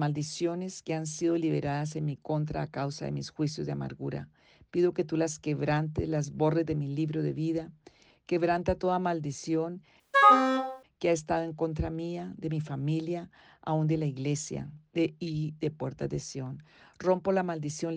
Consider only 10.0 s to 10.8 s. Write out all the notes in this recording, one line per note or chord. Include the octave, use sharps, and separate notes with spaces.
C#5
G#4
C4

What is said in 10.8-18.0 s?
que ha estado en contra mía, de mi familia, aún de la iglesia y de Puertas de Sión. Rompo la maldición